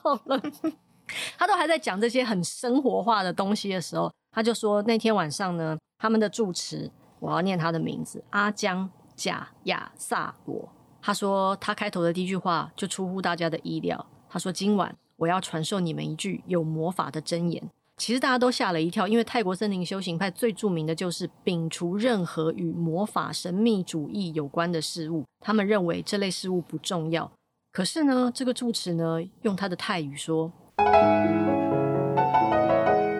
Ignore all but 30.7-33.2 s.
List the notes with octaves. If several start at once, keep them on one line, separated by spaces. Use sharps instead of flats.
G#3 G#5
F#5
E5 G#5
G#2
E3
C#4
C#3
F#3
C4 F#5 A5
F#5 A5
A2
D#5 F#5
E3
C#5 E5
G#3 D#5 F#5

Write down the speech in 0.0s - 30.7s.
了。”他都还在讲这些很生活化的东西的时候，他就说那天晚上呢，他们的住持，我要念他的名字，阿姜贾亚萨罗。他说他开头的第一句话就出乎大家的意料。他说今晚我要传授你们一句有魔法的真言。其实大家都吓了一跳，因为泰国森林修行派最著名的就是摒除任何与魔法、神秘主义有关的事物。他们认为这类事物不重要。可是呢，这个住持呢，用他的泰语说。